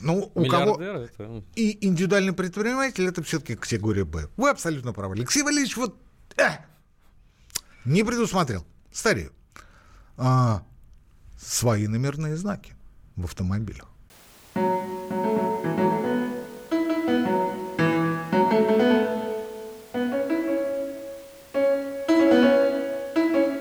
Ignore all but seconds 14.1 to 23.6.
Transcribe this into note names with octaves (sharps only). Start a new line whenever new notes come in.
F#3
F#3
A3
F#3
E3
F#3
A3
B3
E4
E4
B3
F#3
E3
F#3
A3
A3
B3
A3
B3
C#4
E4
C#4
C#4
E4
C#4
B3
C#4
E4
C#4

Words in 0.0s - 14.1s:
Ну, у кого... Это... И индивидуальный предприниматель это все-таки категория Б. Вы абсолютно правы. Алексей Валерьевич вот э, не предусмотрел стареют. А, свои номерные знаки в автомобилях.